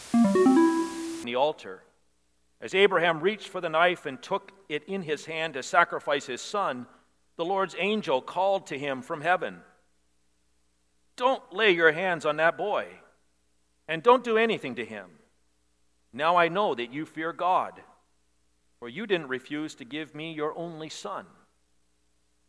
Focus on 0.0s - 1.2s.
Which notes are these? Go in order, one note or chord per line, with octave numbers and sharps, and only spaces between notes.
A#3
G3
F#4
C4
E4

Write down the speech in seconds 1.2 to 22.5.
the altar. As Abraham reached for the knife and took it in his hand to sacrifice his son, the Lord's angel called to him from heaven Don't lay your hands on that boy, and don't do anything to him. Now I know that you fear God, for you didn't refuse to give me your only son.